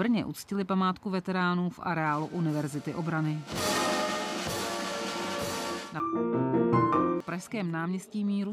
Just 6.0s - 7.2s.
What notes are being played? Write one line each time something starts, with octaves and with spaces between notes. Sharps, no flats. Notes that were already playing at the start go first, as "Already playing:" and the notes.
Already playing: D6
F3 A#3
C3
F3 A#3
D3 C6
F3 C4 D#4 D6